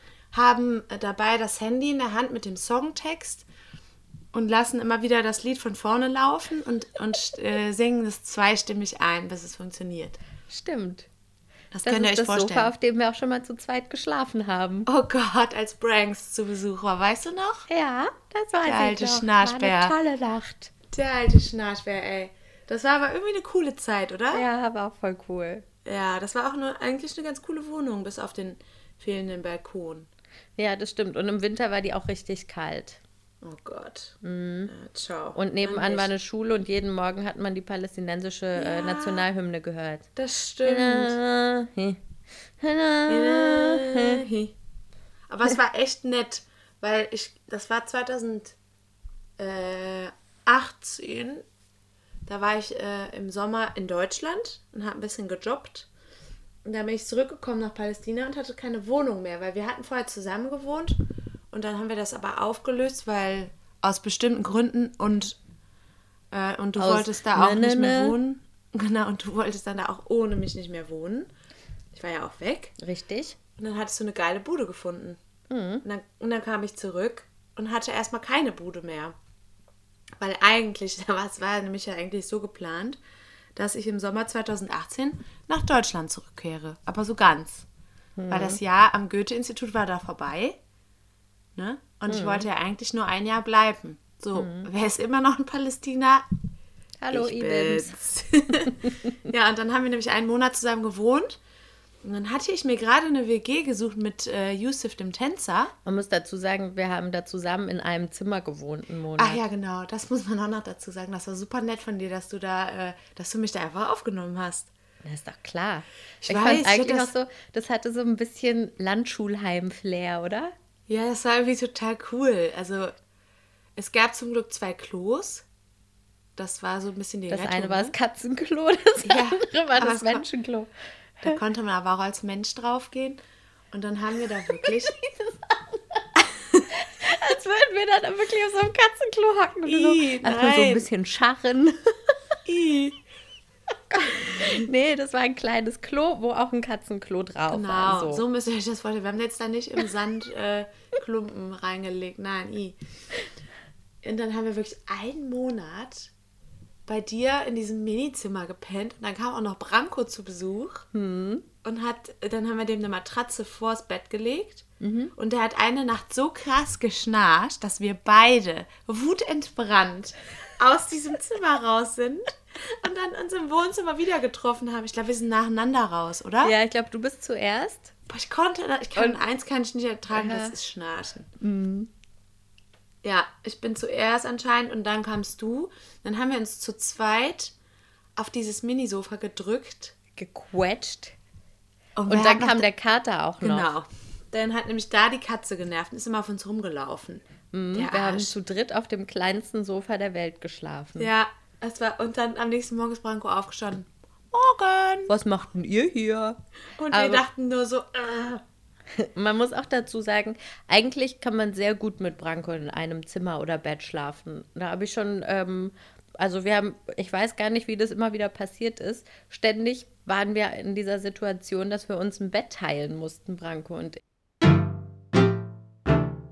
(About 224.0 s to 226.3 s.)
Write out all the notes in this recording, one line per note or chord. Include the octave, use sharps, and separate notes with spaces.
G2 D3 F3 A3 E4
A2 F3 C4 G4
D2 C3 E3 A3 D4